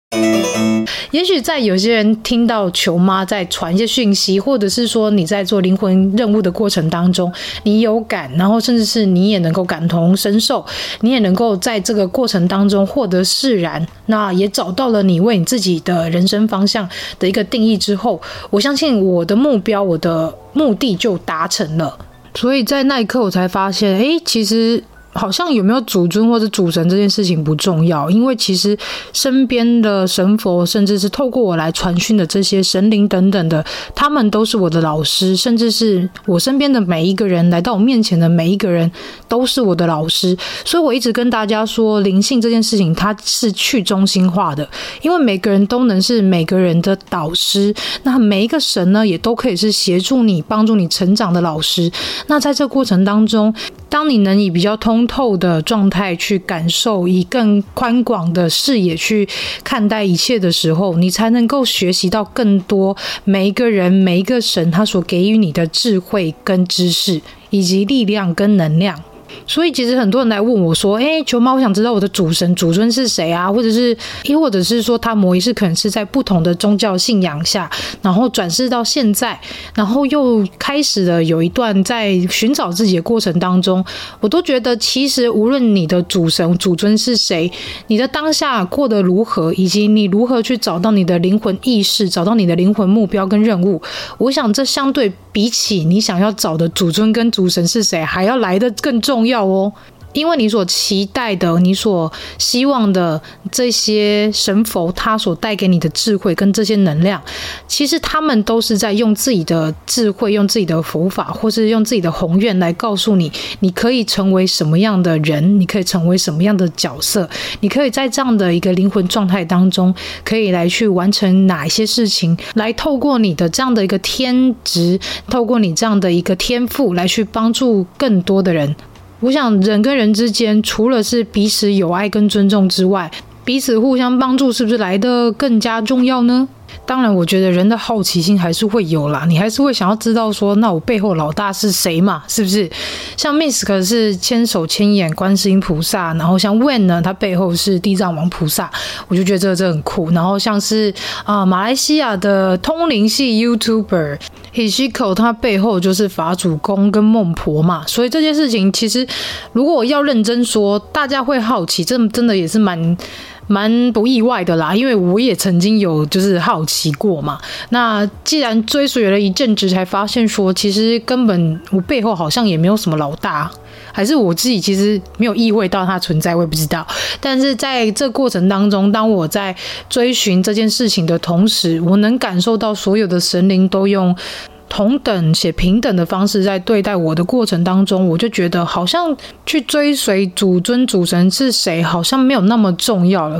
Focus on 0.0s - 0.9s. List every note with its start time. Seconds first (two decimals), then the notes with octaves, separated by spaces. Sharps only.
0.12 A2 F#5
0.23 E5
0.33 F#3 D5
0.43 B4
0.54 A2 E5